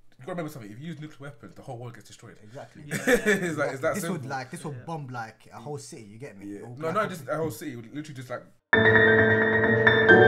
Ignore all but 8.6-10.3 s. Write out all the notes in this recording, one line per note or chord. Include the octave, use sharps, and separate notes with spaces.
A2 A3 A6
A#6
A6
G6
A2 A3 A6
A#6
A6
A#6
A#2 A3 A6
A6
A#2 F#3 A3 G6